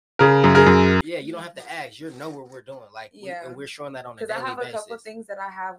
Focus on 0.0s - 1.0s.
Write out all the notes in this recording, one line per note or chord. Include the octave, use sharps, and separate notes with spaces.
C#3 G#4 A#4
F#2
G#4 A#4
F#2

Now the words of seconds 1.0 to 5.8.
yeah you don't have to ask you know what we're doing like we- Yeah. and we're showing that on because I have a basis couple things that I have